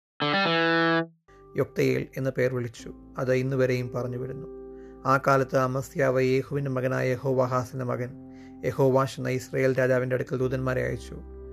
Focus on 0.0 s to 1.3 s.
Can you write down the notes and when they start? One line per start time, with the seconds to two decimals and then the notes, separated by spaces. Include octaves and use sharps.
0.22 D3
0.34 G3
0.45 E3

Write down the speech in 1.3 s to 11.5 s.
യൊക്തയേൽ എന്ന പേർ വിളിച്ചു. അത് ഇന്നുവരെയും പറഞ്ഞു വരുന്നു ആ കാലത്ത് അമസ്യാവ് യേഹുവിന്റെ മകനായ യഹോവാഹാസിന്റെ മകൻ യഹോവാഷ് എന്ന ഇസ്രയേൽ രാജാവിന്റെ അടുക്കൽ ദൂതന്മാരെ അയച്ചു.